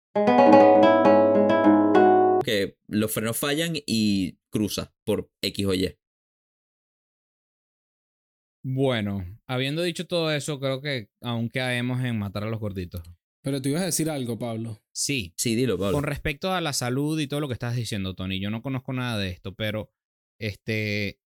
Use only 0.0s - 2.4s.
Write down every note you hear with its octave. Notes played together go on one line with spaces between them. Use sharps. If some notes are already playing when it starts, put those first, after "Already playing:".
G#3
B3
C#4
G#2
C#4
B3
G#2
E4
G#2 C#4
G#3
E4
G#2
G#3 F#4